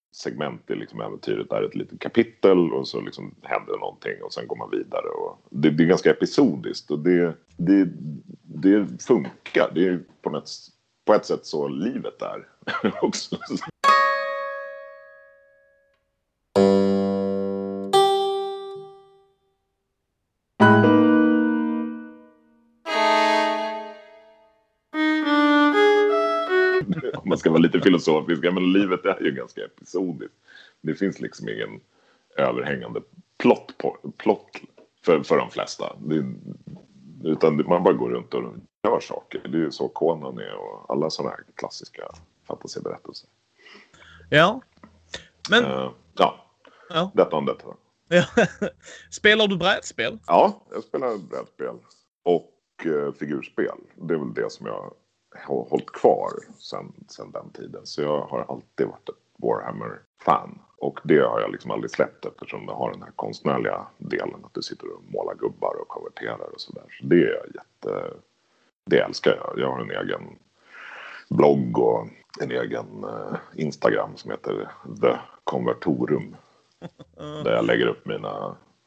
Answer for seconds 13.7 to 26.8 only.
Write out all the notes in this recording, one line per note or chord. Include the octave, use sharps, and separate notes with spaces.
C#5 D#5
G2
G4
A2 G#3 D#5 B5 F#6
A#3 D#4 B4
A3 D#4 G#4
D#4
D4
G#4
E5
F#4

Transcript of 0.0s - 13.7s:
segment i liksom äventyret är ett litet kapitel och så liksom händer någonting och sen går man vidare. Och det, det är ganska episodiskt och det, det, det funkar. Det är på något på ett sätt så livet är också.